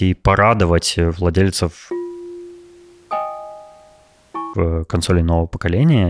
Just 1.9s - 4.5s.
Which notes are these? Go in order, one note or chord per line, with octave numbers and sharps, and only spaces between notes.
F4
D#5 G5 G#5 D#6
E4 G#5 C#6